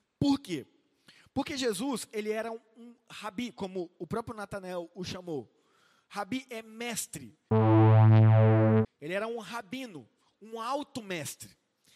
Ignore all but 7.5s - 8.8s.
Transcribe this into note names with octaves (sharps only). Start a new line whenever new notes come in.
A2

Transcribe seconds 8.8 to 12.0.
Ele era um rabino, um alto mestre.